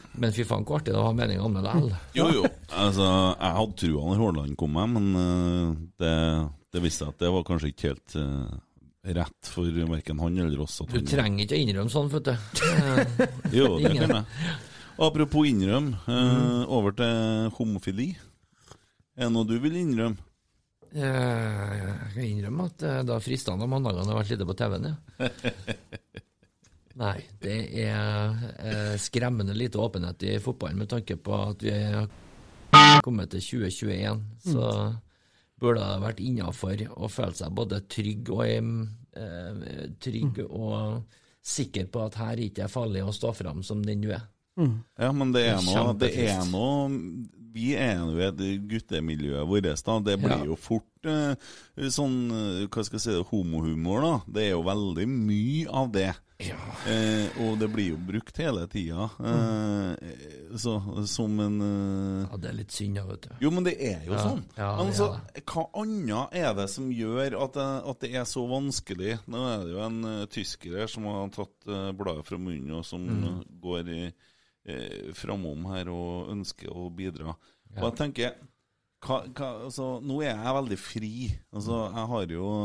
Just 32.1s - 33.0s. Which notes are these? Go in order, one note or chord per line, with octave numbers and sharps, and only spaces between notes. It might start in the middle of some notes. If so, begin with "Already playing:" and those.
D3 A5 D#6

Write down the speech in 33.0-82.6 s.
kommet til 2021. Så burde det vært innafor å føle seg både trygg og, eh, trygg og sikker på at her ikke er farlig å stå fram som den du er. Ja, men det er noe, det er noe Vi er jo i et guttemiljø vårt, da. Det blir Ja. jo fort eh, sånn eh, Hva skal jeg si, homohumor, da. Det er jo veldig mye av det. Eh, og det blir jo brukt hele tida. Eh, så, som en eh, Ja, det er litt synd, da, vet du. Jo, men det er jo Ja, sånn. ja, men altså, hva annet er det som gjør at at det er så vanskelig? Nå er det jo en uh, tysker her som har tatt uh, bladet fra munnen, og som Mm. går i, eh, framom her og ønsker å bidra. Ja. Og jeg tenker hva, hva, altså, Nå er jeg veldig fri. Altså, jeg har jo